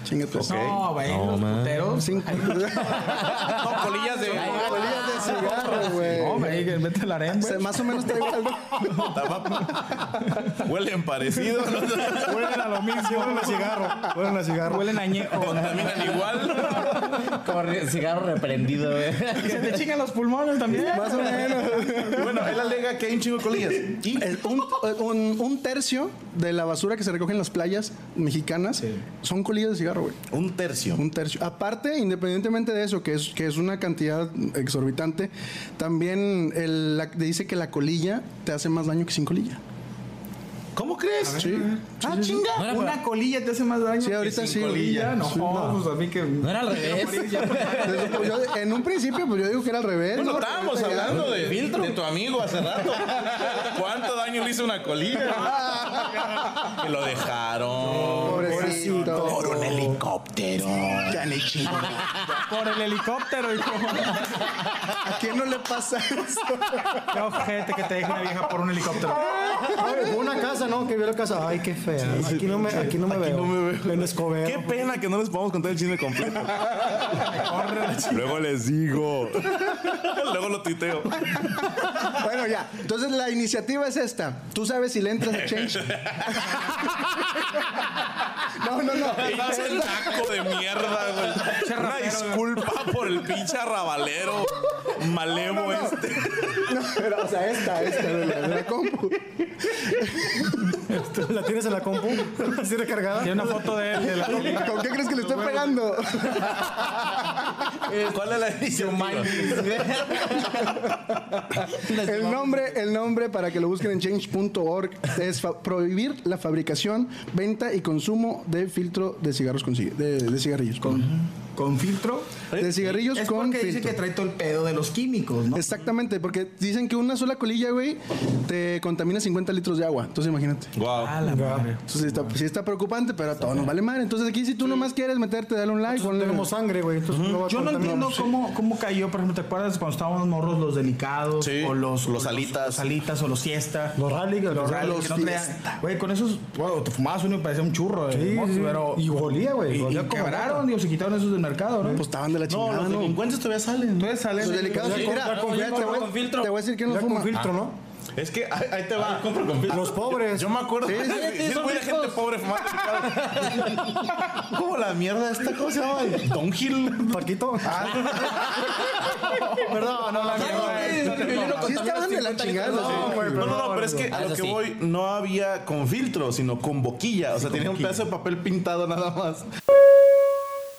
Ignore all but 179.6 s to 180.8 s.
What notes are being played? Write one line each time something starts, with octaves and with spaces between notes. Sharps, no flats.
C#5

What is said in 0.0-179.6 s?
Chingate. Ok. No, güey, los puteros. Cinco- No, colillas de. colillas de cigarro, güey. No, güey, que vete al harén, O sea, güey. más o menos igual. ¿no? Huelen parecido. Huelen a lo mismo. Huelen a cigarro. Huelen a cigarro. Huelen a añejo. Contaminan igual. Como cigarro reprendido, güey. Y se te chingan los pulmones también. Más o menos. Bueno, él alega que hay un chingo de colillas. El- un, un- un tercio de la basura que se recoge en las playas mexicanas son colillas de cigarro, güey. un tercio. Un tercio. Aparte, independientemente de eso, que es, que es una cantidad exorbitante, también el- la- dice que la colilla te hace más daño que sin colilla. ¿Cómo crees? Sí. Ah, chinga. No era, Una colilla te hace más daño. Sí, que ahorita sin sí. colilla. No, Sí, pues a mí que. no era al revés. Pues, yo- en un principio, pues yo digo que era al revés. Bueno, ¿no? estábamos Ahorita ya- hablando de, de tu amigo hace rato. ¿Cuánto daño le hizo una colilla? que lo dejaron. Pobrecito. Por un helicóptero. Por el helicóptero, hijo. ¿A quién no le pasa eso? Qué ojete que te deje una vieja por un helicóptero. Ay, una casa, ¿no? Que vio la casa. Ay, qué fea. Aquí no me, aquí no me veo. no me veo. En Escobedo. Qué pena que no les podamos contar el chisme completo. Luego les digo. Luego lo tuiteo. Bueno, ya. Entonces la iniciativa es esta. Tú sabes si le entras a Change. No, no, no. Pinche naco de mierda, güey. Una disculpa por el pinche arrabalero malevo este. No, pero, o sea, esta, esta de la, de la compu. ¿La tienes en la compu? ¿Así recargada? Tiene una foto de él. De la ¿Con qué crees que le estoy pegando? ¿Cuál es la edición? El nombre, el nombre para que lo busquen en change.org es prohibir la fabricación, venta y consumo de filtro de cigarros con de cigarrillos. Con, Con filtro. de cigarrillos Es con porque dice filtro. que trae todo el pedo de los químicos, ¿no? Exactamente, porque dicen que una sola colilla, güey, te contamina 50 litros de agua. Entonces imagínate. Wow. A la madre. Entonces sí está, sí está preocupante, pero a todos nos vale madre. Entonces aquí si tú nomás quieres meterte, dale un like. ponle- Tenemos sangre, güey. Entonces no va a Yo no entiendo cómo, cómo cayó, por ejemplo, ¿te acuerdas cuando estábamos morros los delicados? Sí, o los, los o alitas. Los alitas o los siesta. Los rally, Los los rally, los que no. Güey, con esos, bueno, te fumabas uno y parecía un churro. Sí, sí. pero, Y olía, güey. Y, y quebraron, digo, se quitaron esos del mercado, ¿no? Pues estaban de la No, chingada, los ¿no? delincuentes todavía salen. Entonces salen. Los mira, te, voy, a decir quién no fuma. con filtro, ¿no? Es que ahí, ahí te va. compro con. Los pobres. Yo me acuerdo. Sí, sí, Sí, es son muy de ricos. gente pobre fumando. ¿Cómo la mierda esta? ¿Cómo se llama? Don Hill. Paquito. Perdón, no, la Sí estaban de la chingada. No, güey, No, no, no, pero es que Ah, a lo eso que voy no había con filtro, sino con boquilla. O sea, tenía un pedazo de papel pintado nada más